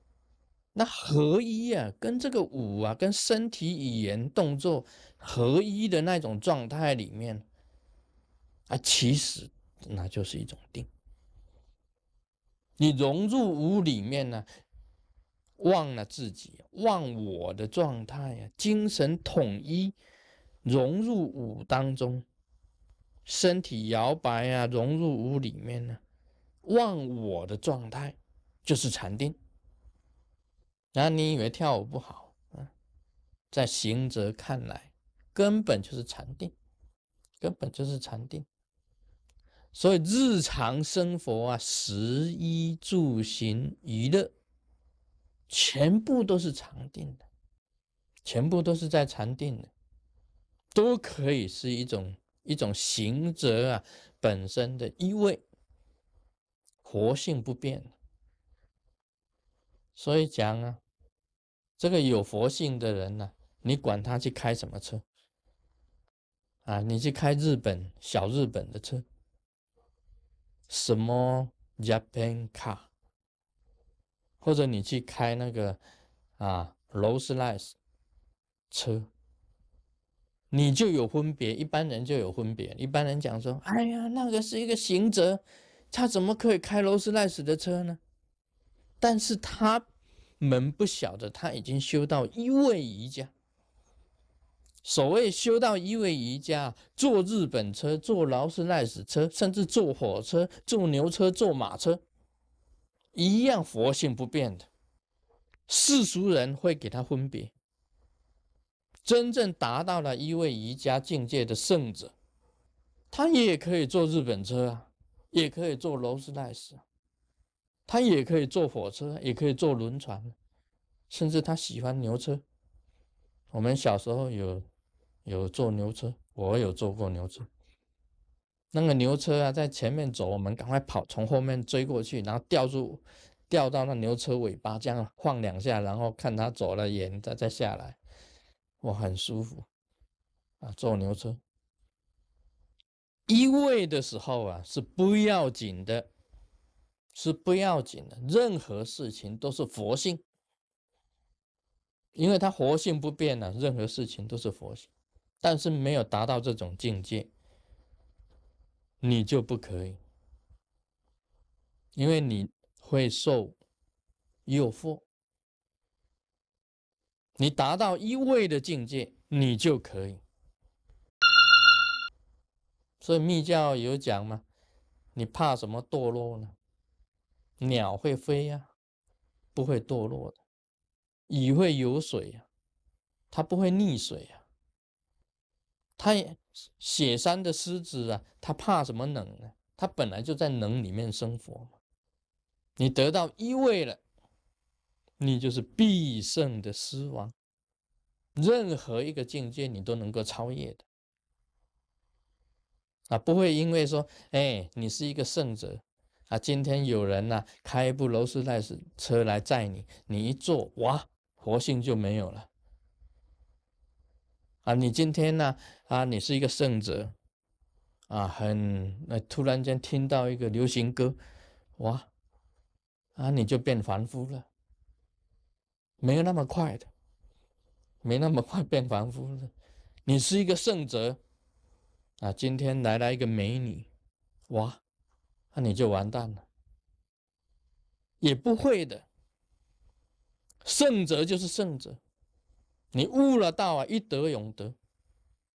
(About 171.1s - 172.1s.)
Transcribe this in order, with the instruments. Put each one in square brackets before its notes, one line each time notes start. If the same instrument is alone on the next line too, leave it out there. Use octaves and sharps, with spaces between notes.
[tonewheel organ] F6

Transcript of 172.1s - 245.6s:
所以密教有讲吗？你怕什么堕落呢？鸟会飞呀，不会堕落的；鱼会游水呀，它不会溺水呀。它雪山的狮子啊，它怕什么冷呢？它本来就在冷里面生活嘛。你得到一位了，你就是必胜的狮王。任何一个境界，你都能够超越的啊！不会因为说，哎，你是一个圣者。啊，今天有人呢开一部劳斯莱斯车来载你，你一坐，哇，活性就没有了。啊，你今天呢，啊，你是一个圣者，啊，很，那突然间听到一个流行歌，哇，啊，你就变凡夫了，没有那么快的，没那么快变凡夫的。你是一个圣者，啊，今天来了一个美女，哇。那你就完蛋了，也不会的。圣者就是圣者，你悟了道啊，一德永德，